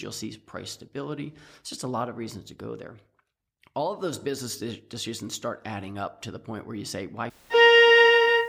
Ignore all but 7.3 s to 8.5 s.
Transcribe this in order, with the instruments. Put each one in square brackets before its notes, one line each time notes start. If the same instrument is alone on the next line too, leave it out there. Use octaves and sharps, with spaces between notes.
[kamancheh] A#4 A#5